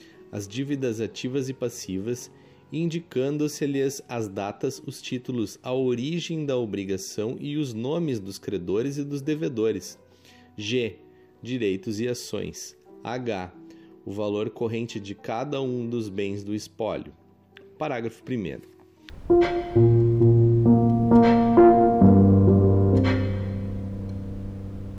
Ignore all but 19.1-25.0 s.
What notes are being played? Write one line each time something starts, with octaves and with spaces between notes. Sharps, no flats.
F4
A#2
A#2
A#3
A#3
F4
G2
G3
C4